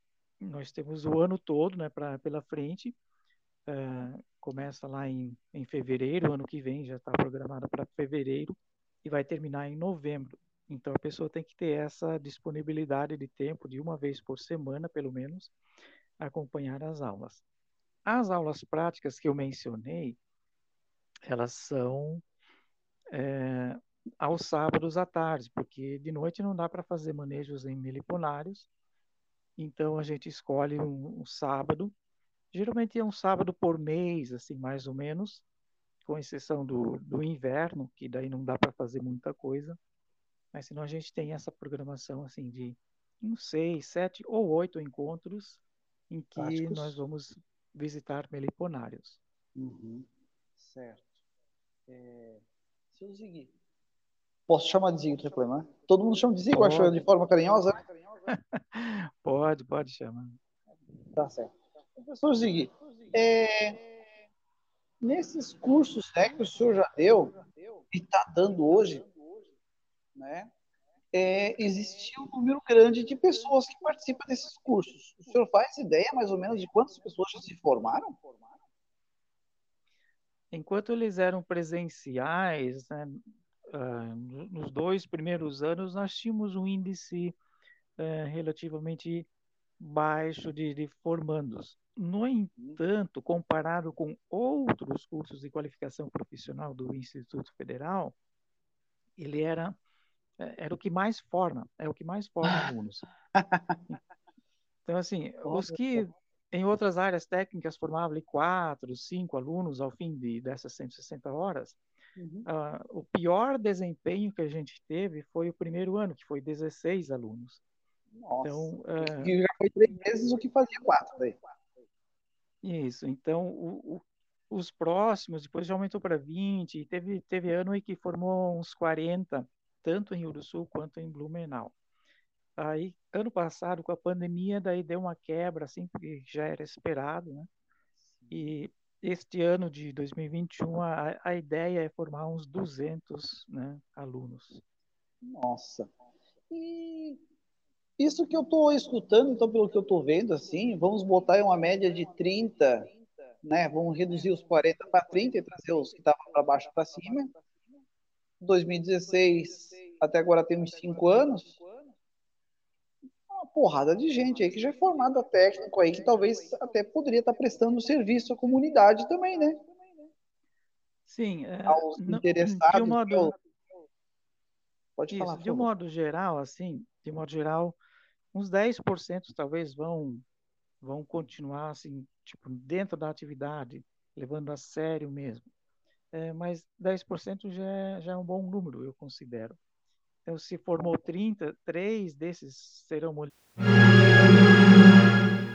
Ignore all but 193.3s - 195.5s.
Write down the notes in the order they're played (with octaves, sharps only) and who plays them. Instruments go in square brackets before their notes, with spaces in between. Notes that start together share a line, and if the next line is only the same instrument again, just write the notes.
[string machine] A#2 F#3 G3 G#4 F6 G#6